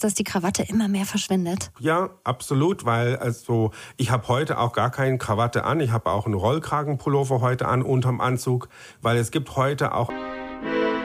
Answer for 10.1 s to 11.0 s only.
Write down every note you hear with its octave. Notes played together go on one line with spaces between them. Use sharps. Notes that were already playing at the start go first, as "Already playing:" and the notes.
Already playing: C4 D#4 G4
E3 A3 C4 E4 B4